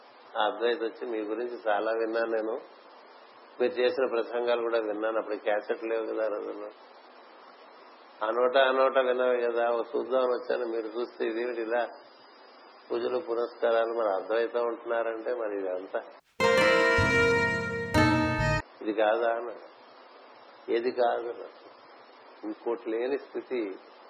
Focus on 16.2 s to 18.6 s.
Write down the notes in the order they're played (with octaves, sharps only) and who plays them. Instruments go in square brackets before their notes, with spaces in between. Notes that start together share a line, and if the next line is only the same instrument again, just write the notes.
[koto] A#3 C5 [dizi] A#4
[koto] E4 D5
[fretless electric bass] F2 G#2 C3
[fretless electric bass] F#2 B2 A#3 [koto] D#4 A4
[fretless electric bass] G#1 A2 D3 [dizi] D#5